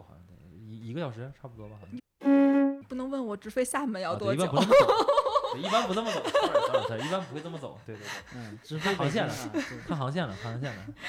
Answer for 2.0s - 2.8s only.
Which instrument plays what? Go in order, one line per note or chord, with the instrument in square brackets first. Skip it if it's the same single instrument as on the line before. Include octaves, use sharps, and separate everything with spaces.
[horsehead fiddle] C#4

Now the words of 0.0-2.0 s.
好像得一一个小时差不多吧，好像你。